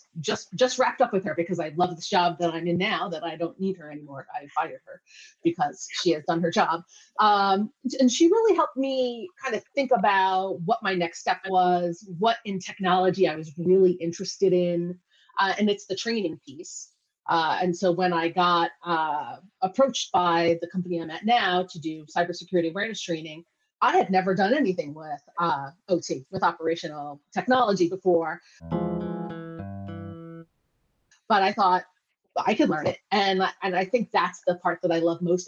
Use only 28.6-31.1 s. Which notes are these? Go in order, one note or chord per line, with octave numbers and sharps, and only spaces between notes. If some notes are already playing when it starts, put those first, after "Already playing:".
Already playing: E2
E3 F3 G#3
E3
E3
G2
E3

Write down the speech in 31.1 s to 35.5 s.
but I thought I could learn it, and and I think that's the part that I love most